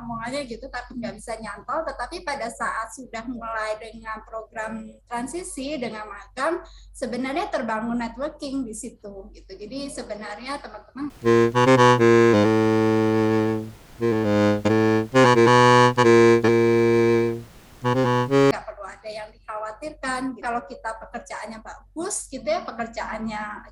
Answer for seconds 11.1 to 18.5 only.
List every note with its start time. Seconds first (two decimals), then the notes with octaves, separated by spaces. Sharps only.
11.24 A#2
11.55 B2
11.66 C3
11.77 B2
11.99 A#2
12.34 G#2
12.44 A2
14.01 A#2
14.12 A2
14.24 G#2
14.65 G#2
14.69 A2
15.14 C3
15.25 B2
15.35 A#2
15.47 B2
15.98 B2
16.04 A#2
16.44 A2
16.49 A#2
17.84 B2
17.94 C3
18.05 B2
18.29 C#3